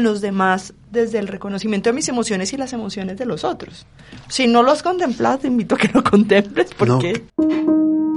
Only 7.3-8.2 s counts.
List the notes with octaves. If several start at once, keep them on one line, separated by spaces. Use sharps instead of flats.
D#4
D#4
D#4